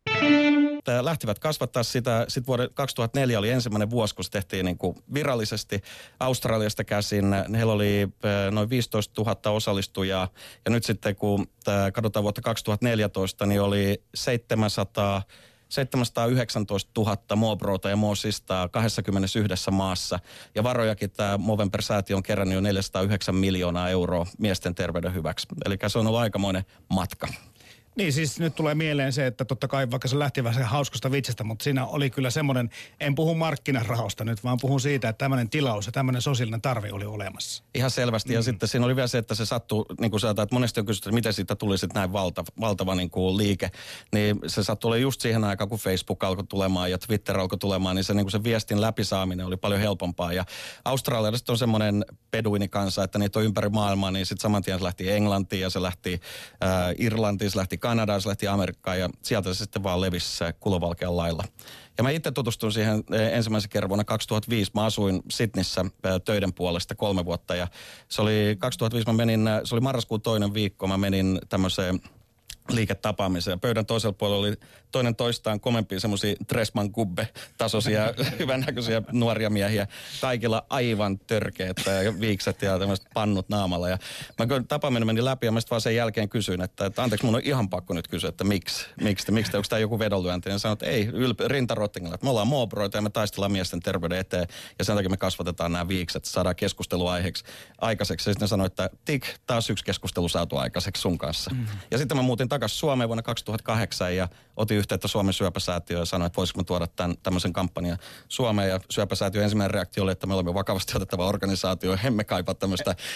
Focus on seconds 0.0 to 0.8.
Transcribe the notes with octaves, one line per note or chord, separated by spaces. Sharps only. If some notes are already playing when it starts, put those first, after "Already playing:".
A4
E5
D4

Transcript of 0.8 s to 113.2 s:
lähtivät kasvattaa sitä, sitten vuoden 2004 oli ensimmäinen vuosi, kun se tehtiin niin kuin virallisesti Australiasta käsin. Heillä oli noin 15 000 osallistujaa, ja nyt sitten kun katsotaan vuotta 2014, niin oli 700 719 000 Mobrota ja Moosista 21 maassa. Ja varojakin tämä Movember-säätiö on kerännyt jo 409 miljoonaa euroa miesten terveyden hyväksi. Eli se on ollut aikamoinen matka. Niin siis nyt tulee mieleen se, että totta kai vaikka se lähti vähän hauskasta vitsestä, mutta siinä oli kyllä semmoinen, en puhu markkinarahosta nyt, vaan puhun siitä, että tämmöinen tilaus ja tämmöinen sosiaalinen tarve oli olemassa. Ihan selvästi. Mm. Ja sitten siinä oli vielä se, että se sattuu, niin kuin sanotaan, että monesti on kysytty, että miten siitä tuli sitten näin valtava, valtava niin kuin liike. Niin se sattui olla just siihen aikaan, kun Facebook alkoi tulemaan ja Twitter alkoi tulemaan, niin se, niin kuin se viestin läpisaaminen oli paljon helpompaa. Ja Australialaiset on semmoinen peduinikansa, että niitä on ympäri maailmaa, niin sitten saman tien se lähti Englantiin ja se lähti äh, Irlantiin, se lähti Kanadaan, se lähti Amerikkaan ja sieltä se sitten vaan levisi kulovalkean lailla. Ja mä itse tutustuin siihen eh, ensimmäisen kerran vuonna 2005. Mä asuin Sydneyssä eh, töiden puolesta kolme vuotta ja se oli 2005 mä menin, eh, se oli marraskuun toinen viikko, mä menin tämmöiseen liiketapaamiseen. Pöydän toisella puolella oli toinen toistaan komempia semmoisia Tresman kubbe tasoisia hyvännäköisiä nuoria miehiä. Kaikilla aivan törkeät ja viikset ja tämmöiset pannut naamalla. Ja mä tapaaminen meni läpi ja mä sitten vaan sen jälkeen kysyin, että, että anteeksi mun on ihan pakko nyt kysyä, että miksi, miksi, miksi onko tämä joku vedonlyönti. Ja sanoin, että ei, ylp- rintarottingilla, että me ollaan moobroita ja me taistellaan miesten terveyden eteen ja sen takia me kasvatetaan nämä viikset, saadaan keskusteluaiheeksi aikaiseksi. Ja sitten sanoi, että tik, taas yksi keskustelu saatu aikaiseksi sun kanssa. Mm. Ja sitten mä muutin takaisin Suomeen vuonna 2008 ja otin yhteyttä Suomen syöpäsäätiöön ja sanoin, että voisiko tuoda tämän, tämmöisen kampanjan Suomeen. Ja syöpäsäätiön ensimmäinen reaktio oli, että me olemme vakavasti otettava organisaatio, emme kaipaa tämmöistä